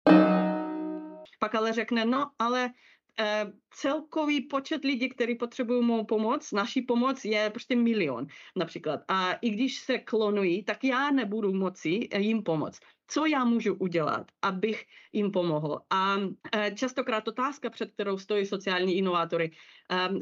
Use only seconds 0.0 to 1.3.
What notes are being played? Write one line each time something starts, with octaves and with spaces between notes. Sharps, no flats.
F#3 D#4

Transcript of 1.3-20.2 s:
pak ale řekne, no ale celkový počet lidí, kteří potřebují mou pomoc, naší pomoc je prostě milion například. A i když se klonují, tak já nebudu moci jim pomoct co já můžu udělat, abych jim pomohl. A e, častokrát otázka, před kterou stojí sociální inovátory, e,